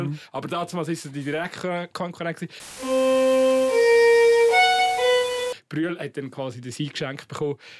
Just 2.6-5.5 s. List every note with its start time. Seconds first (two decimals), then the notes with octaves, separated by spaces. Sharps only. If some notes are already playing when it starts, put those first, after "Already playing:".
2.79 C4
3.70 A#4
4.51 F#5
4.97 B4